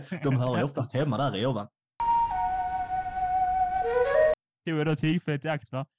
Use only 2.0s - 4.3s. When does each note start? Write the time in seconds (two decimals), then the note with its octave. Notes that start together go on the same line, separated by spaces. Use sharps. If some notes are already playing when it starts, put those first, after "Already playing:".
Already playing: A#5
2.31 F#5
3.83 A#4
3.93 B4
4.05 C#5
4.15 D#5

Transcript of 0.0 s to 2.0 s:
de hör ju oftast hemma där i ovan.